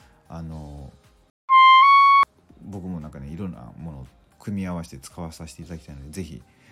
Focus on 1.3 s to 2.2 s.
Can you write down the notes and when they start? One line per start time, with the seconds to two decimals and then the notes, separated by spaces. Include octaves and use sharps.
1.51 C6
1.83 C#6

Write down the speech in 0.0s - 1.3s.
あの